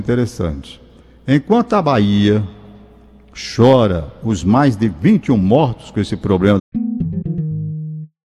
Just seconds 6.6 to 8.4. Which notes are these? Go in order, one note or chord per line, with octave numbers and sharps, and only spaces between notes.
A3 B3
F#2 D3 E3 F#3
F3 G3
D#3 F3
D#3
G#2